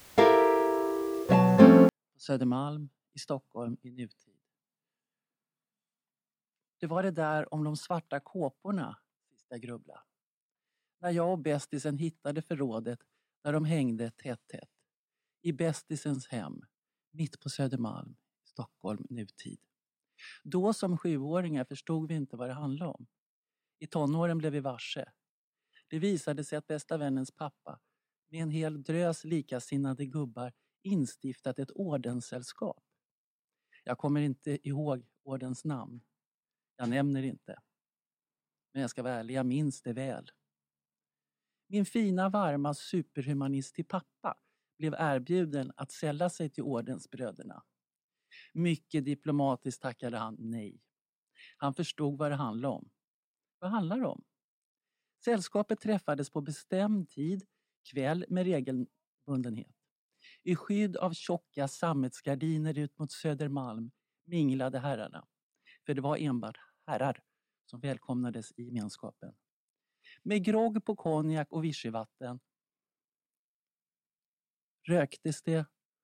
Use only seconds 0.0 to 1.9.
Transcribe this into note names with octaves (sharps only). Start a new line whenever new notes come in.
E4 G4 A4 A#4 E5 F5
B2 F#3 E5 A5
F3 G3 A3 C4 C#4